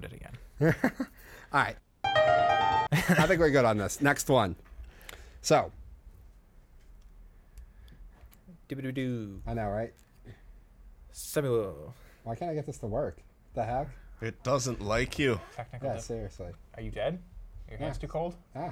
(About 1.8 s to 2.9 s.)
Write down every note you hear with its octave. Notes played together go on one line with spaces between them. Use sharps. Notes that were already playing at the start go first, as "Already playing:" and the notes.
G5
D#5
F5
F5
G5
A5
A5